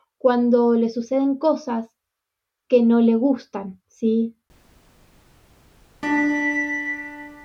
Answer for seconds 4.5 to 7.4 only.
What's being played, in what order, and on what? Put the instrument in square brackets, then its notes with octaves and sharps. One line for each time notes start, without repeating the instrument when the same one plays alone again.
[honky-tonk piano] D4 [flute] B6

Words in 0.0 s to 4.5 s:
cuando le suceden cosas que no le gustan, ¿sí?